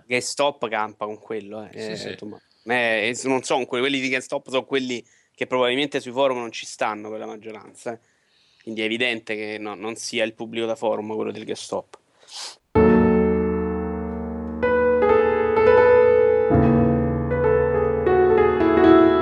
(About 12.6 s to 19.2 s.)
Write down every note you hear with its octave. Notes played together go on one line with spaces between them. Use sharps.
D#2 D#3 F#3 A4
B4
G#4
A4
A4
B4
A4
D#2 C#3 E3
B4
A4
G#4
F#4
A4
G#4
E4
F#4
E4